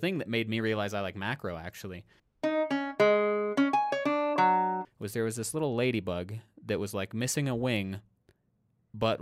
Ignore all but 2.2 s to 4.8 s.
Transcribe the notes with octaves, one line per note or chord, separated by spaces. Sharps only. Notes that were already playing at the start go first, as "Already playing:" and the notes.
D#4
C#4
G#3
C#4
G#5
C#5
D4
F#3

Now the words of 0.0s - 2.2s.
thing that made me realize I like macro actually